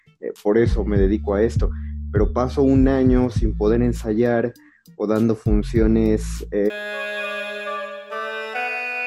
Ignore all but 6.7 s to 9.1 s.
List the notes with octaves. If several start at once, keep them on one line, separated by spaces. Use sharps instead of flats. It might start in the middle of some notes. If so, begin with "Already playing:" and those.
Already playing: G#3
C#5
D5
D5
A3 D5
B3 F#5